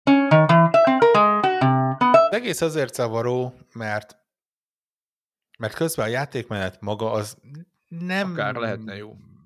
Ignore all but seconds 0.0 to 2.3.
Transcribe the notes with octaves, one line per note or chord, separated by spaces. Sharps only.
C#4
D#3
E3
E5
C4
A#4
G#3
F#4
C3
B3
E5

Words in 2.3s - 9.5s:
egész azért zavaró, mert mert közben a játékmenet maga az nem... Akár lehetne jó.